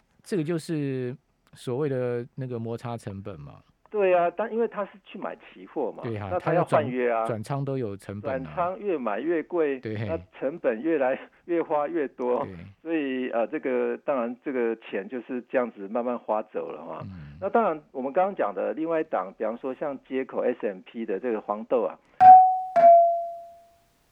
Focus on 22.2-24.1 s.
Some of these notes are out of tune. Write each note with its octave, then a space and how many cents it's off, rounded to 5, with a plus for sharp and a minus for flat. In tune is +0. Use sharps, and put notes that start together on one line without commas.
F#5 +15
F5 -40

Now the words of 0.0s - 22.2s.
这个就是所谓的那个摩擦成本嘛。对啊，但因为他是去买期货嘛，对啊，那他要换约啊，转仓都有成本，转仓越买越贵，对，那成本越来越花越多，所以呃，这个当然这个钱就是这样子慢慢花走了嘛。那当然，我们刚刚讲的另外一档，比方说像接口 S M P 的这个黄豆啊，